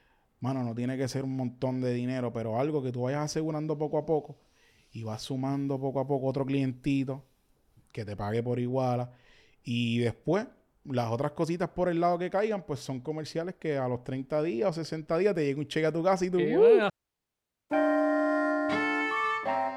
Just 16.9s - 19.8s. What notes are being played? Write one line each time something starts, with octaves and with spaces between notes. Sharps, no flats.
D4 F4 D#5 G5
A4
C#6 D6
C4 C#5 E5 G5 A#5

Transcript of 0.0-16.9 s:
Mano, no tiene que ser un montón de dinero, pero algo que tú vayas asegurando poco a poco y vas sumando poco a poco otro clientito que te pague por iguala. Y después, las otras cositas por el lado que caigan, pues son comerciales que a los 30 días o 60 días te llega un cheque a tu casa y tú, "Uh, una